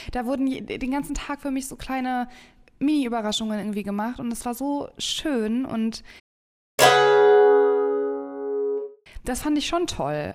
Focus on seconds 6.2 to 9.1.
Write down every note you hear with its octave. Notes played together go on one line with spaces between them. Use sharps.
C#3 G#4 B4 F#5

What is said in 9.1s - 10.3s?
das fand ich schon toll.